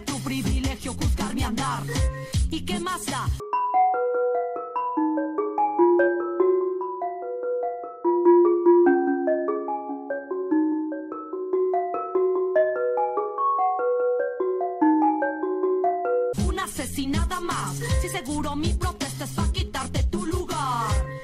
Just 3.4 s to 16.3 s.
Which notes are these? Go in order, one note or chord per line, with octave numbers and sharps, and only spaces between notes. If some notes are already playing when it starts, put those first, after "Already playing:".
Already playing: G#4
B5
F#5
B4
B4
F5
A#4
B5
D#4
C#5
G#4
G#5
F4
C#5
A#4
F#4
F#4
B5
F5
B4
B4
F5
A#4
F4
F4
G#4
F4
C#4
C#4
D#5
G#4
G#5
C#4
C#5
F#4
D#4
D#4
C#5
A#4
F#4
F#4
F5
A#4
F#4
F#4
D#5
B4
G#5
G#4
C#6
F#5
B4
B4
C#5
F#4
F5
D#4
G#5
C#5
F#4
F#4
F5
B4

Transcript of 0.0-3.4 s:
tu privilegio juzgar mi andar. ¿Y qué más da?